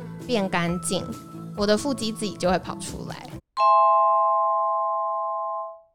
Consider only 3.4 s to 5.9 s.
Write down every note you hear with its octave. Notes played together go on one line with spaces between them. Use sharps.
E5 G#5 C6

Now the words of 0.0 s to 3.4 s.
变干净，我的腹肌自己就会跑出来。